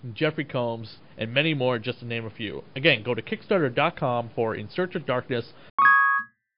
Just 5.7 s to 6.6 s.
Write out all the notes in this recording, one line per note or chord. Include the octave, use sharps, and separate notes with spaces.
C#6 D#6 G#6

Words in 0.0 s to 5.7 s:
Jeffrey Combs, and many more, just to name a few. Again, go to Kickstarter.com for In Search of Darkness,